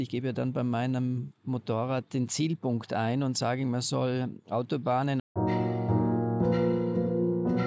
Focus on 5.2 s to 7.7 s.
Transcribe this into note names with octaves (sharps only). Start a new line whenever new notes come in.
A#2 F#3 A#3 D#4
A#2 F#3 A#3 D#4
F3 A#3 F4 B4
F3 A#3 F4 B4
B2 F#3 B3